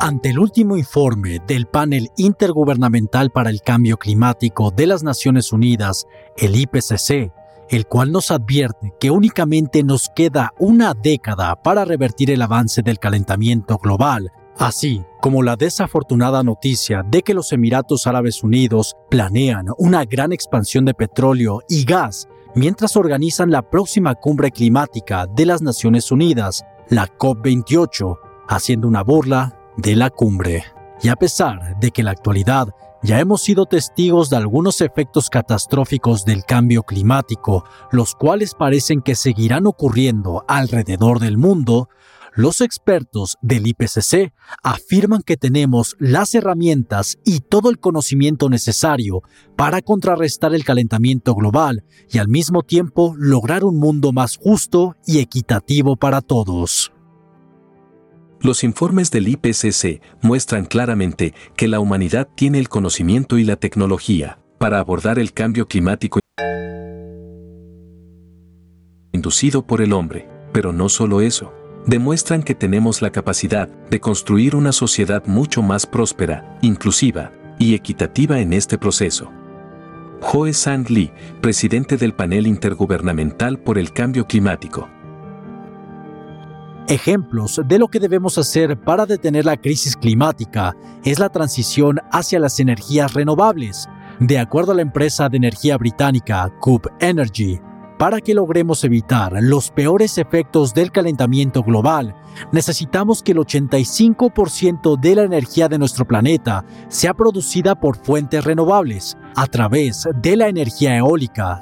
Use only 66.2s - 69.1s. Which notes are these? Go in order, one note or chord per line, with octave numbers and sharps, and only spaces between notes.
E2 F3 A4 D5 F5